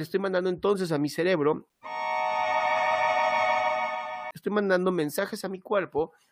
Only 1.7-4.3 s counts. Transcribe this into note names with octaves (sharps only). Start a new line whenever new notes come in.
D#5 F#5 A5 A#5 C#6 D6